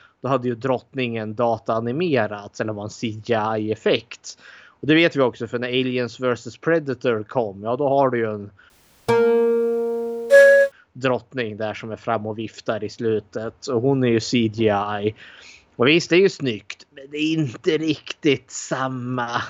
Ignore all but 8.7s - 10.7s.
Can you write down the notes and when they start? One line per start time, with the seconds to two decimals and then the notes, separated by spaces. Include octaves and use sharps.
9.08 A#3 A#4
10.31 C#5